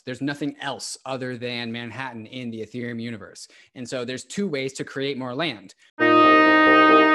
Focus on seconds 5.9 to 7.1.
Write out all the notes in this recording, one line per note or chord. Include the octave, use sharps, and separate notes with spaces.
A#2 D#4
C2
C2
C2
C2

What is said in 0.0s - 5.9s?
There's nothing else other than Manhattan in the Ethereum universe. And so, there's two ways to create more land